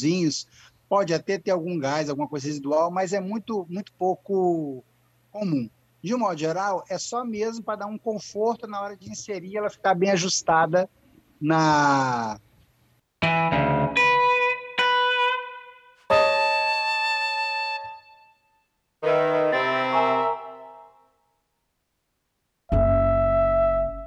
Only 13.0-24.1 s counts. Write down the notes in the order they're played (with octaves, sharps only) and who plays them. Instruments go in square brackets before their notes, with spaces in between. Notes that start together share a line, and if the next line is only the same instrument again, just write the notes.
[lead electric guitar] E3
D2 C#3
B4
B4
[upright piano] C#5 D#5 D#6 [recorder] A5
[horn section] D#3 [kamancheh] B4 E5
[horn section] C3 C4 [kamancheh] E5 B5 [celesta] A6
[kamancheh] A#4 E5 [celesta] G#5 A#5 C#6
[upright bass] F#1 C#4 [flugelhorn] E5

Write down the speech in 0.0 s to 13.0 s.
vinhos, pode até ter algum gás, alguma coisa residual, mas é muito, muito pouco comum. De um modo geral, é só mesmo para dar um conforto na hora de inserir, ela ficar bem ajustada na